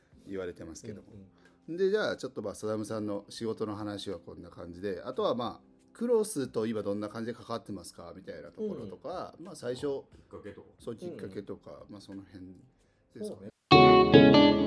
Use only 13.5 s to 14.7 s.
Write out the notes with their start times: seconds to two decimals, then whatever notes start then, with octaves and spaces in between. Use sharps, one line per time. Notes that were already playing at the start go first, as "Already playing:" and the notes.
13.72 E2 C#3 E3 G#3 F#4
14.13 E2 C#3 E3 G#3 C#4
14.34 D4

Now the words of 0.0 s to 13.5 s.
言われてますけども、うんでじゃあちょっとまあサダムさんの仕事の話はこんな感じであとはまあクロスと今どんな感じで関わってますかみたいなところとか、まあ最初きっかけとか。そうきっかけとか、まあその辺ですかね。